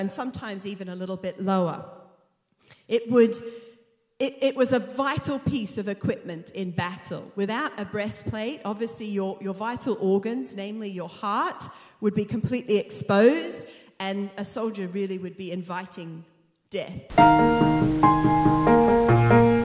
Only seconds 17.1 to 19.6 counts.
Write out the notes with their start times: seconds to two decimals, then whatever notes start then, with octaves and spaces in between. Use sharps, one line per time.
17.18 D#3 F5 A#5
17.39 A#3
17.61 D#3
17.82 D#3
18.03 D#3 G#5 C6
18.24 D#3
18.45 D#3
18.67 A#3
18.88 A#3
19.08 A#2
19.30 A#3